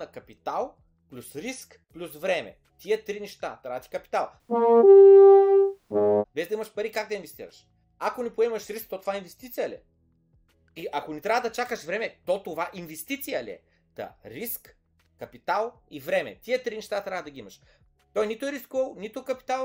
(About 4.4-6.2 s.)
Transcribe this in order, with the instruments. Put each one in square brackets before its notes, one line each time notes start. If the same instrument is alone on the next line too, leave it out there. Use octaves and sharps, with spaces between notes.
[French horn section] A#3
G4
G#2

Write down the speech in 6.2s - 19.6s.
Без да имаш пари, как да инвестираш? Ако не поемаш риск, то това е инвестиция ли? И ако не трябва да чакаш време, то това инвестиция ли е? Та, риск, капитал и време. Тия три неща трябва да ги имаш. Той нито е рискувал, нито капитал